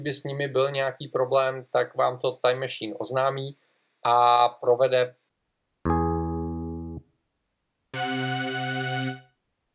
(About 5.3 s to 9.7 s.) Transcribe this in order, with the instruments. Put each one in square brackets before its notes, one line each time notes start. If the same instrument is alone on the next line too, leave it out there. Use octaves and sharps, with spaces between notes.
[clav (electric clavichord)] E2 G#4
[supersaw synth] C3 F#5 F#6